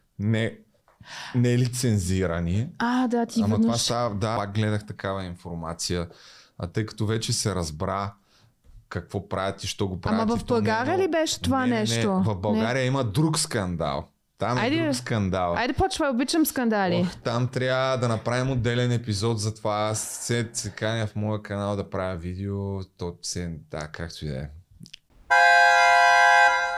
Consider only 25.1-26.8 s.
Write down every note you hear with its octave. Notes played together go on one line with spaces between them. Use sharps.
C5 F5 G#5 B5